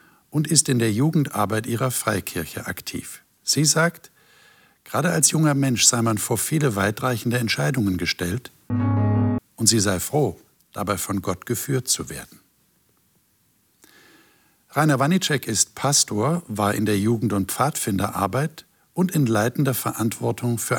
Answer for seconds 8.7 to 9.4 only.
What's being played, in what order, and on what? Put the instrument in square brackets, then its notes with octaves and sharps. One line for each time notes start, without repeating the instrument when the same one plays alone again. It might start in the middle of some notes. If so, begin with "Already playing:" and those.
Already playing: [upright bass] G#2 [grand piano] B2
[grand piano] C#4
G#3
B2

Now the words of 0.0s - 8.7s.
und ist in der Jugendarbeit ihrer Freikirche aktiv. Sie sagt, gerade als junger Mensch sei man vor viele weitreichende Entscheidungen gestellt